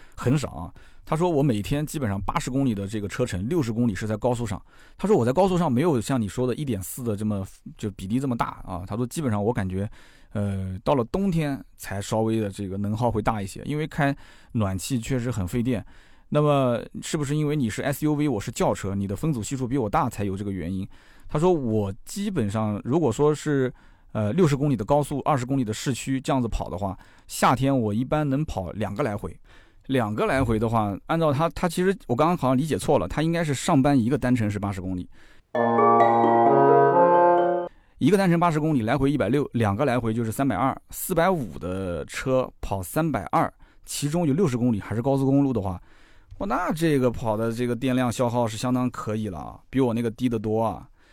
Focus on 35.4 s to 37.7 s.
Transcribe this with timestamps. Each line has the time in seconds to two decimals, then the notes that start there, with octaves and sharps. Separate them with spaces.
35.55 A#2 D#5
35.78 G#4
36.00 A#2 F5
36.24 F4
36.46 C#3 F5
36.69 A#4
36.92 F3 F4
37.14 C#5
37.38 C#5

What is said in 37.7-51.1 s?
一个单程八十公里，来回一百六，两个来回就是三百二，四百五的车跑三百二，其中有六十公里还是高速公路的话，哇，那这个跑的这个电量消耗是相当可以了啊，比我那个低得多啊。